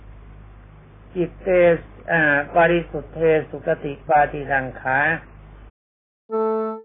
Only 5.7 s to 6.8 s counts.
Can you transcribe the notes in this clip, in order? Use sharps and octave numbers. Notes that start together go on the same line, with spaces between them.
A3 A4